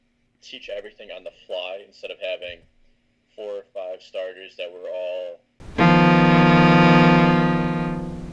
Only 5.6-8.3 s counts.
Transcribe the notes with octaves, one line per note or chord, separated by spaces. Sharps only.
D#3 F3 B3